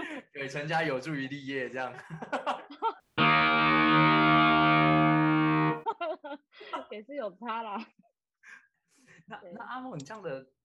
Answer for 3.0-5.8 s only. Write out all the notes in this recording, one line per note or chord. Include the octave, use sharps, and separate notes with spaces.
D#3 A#3